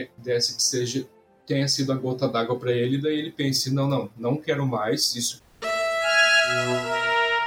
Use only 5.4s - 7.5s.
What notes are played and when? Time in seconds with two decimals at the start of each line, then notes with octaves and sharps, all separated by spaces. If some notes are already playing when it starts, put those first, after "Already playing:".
5.62 E5
6.03 G#5 F6
6.46 B2
6.83 A#4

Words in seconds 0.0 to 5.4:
Desse que seja tenha sido a gota d'água para ele, daí ele pense: não, não, não quero mais, isso